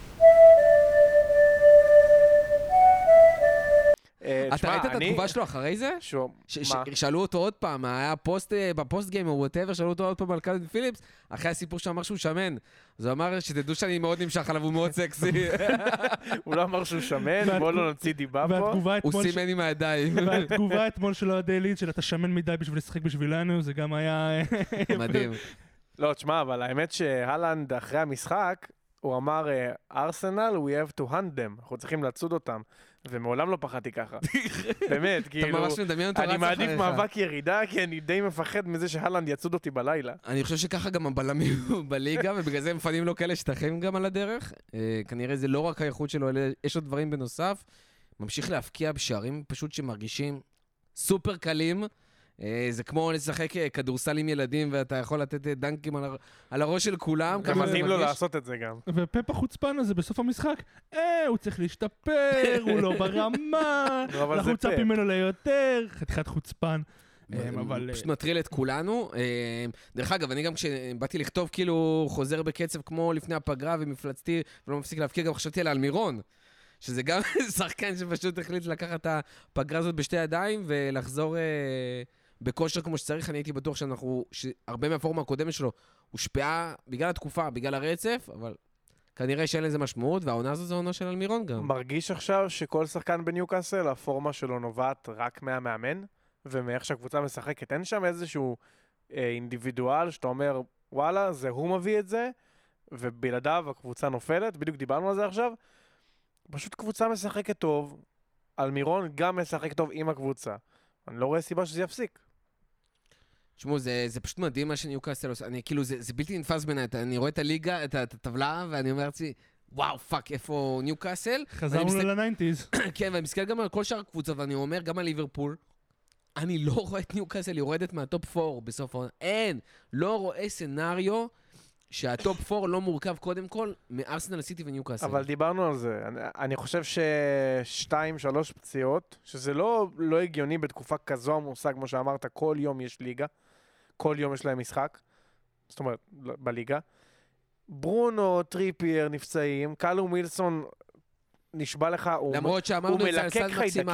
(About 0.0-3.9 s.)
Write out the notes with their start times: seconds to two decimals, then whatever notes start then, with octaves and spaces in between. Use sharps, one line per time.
0.21 E5
0.56 D5
1.29 D5
2.71 F#5
3.06 E5
3.41 D5